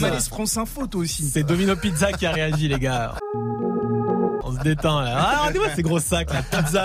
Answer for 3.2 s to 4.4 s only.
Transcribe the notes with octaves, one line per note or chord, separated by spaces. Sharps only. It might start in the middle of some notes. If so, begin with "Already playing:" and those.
Already playing: G#4
A#2
F#3 A#3
A#2
F#3 A#3